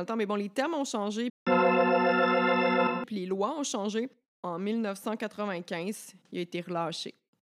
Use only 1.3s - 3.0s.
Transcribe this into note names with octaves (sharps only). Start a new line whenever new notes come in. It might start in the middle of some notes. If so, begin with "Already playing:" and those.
F#3 B3 C5 F5 A5 E6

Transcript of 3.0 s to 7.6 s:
puis les lois ont changé. En 1995, il a été relâché.